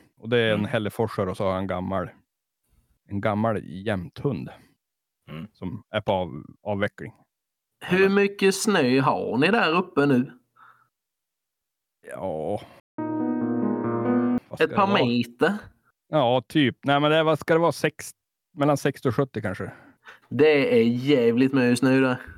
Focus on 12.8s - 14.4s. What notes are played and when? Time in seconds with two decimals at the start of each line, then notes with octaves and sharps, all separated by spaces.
12.98 A#2 D#4
13.20 B3
13.41 A#2
13.62 G#3
13.84 A#2
14.05 B3